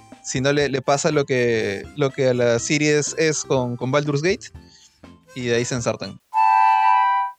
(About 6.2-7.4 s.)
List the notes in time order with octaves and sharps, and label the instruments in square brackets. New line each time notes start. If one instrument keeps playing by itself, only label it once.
[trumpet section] G5 B5 [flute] A5